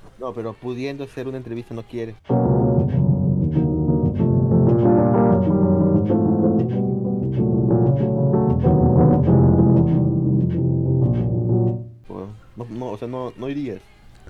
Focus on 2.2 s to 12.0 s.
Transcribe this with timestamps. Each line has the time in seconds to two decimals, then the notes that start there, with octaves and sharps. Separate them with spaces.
2.29 B2 F#3 A#3 C#4
2.45 C#2
2.60 B2 F#3 A#3 C#4
2.77 G1
2.93 F#2 C#3
3.08 G1
3.24 F#2 C#3
3.40 D#2
3.55 D3 F#3 A#3 D#4
3.72 D#2
3.88 D3 F#3 A#3 D#4
4.03 G1
4.19 F2 C3 F3 A3
4.35 G1
4.51 F2 C3 F3 A3
4.67 A#2
4.83 G3 A#3 D4 F4
4.98 A#2
5.14 G3 A#3 D4 F4
5.30 F#2
5.46 D#3 G3
5.62 F#2
5.78 D#3 G3
5.94 G#2
6.09 E3 A3 C4 F4
6.25 G#2
6.41 E3 A3 C4 F4
6.57 B2
6.73 G3 B3
6.89 B2
7.04 G3 B3
7.21 C2
7.37 A#2 F#3 A3
7.52 C2
7.68 A#2 F#3 A3
7.85 C#3
8.00 F#3 A3
8.16 C#3
8.32 F#3 A3
8.47 E1
8.63 D#2 D3 F#3 B3
8.80 E1
8.95 D#2 D3 F#3 B3
9.11 F1
9.27 F2 C3 E3 G#3
9.43 F1
9.58 F2 C3 E3 G#3
9.74 E2
9.90 C3 D#3 G3
10.07 E2
10.23 C3 D#3 G3
10.38 F2
10.54 C3 E3
10.70 F2
10.86 C3 E3
11.01 A#1
11.17 A#2 F#3
11.33 A#1
11.49 A#2 F#3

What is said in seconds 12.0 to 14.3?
No, no, o sea, no, no irías.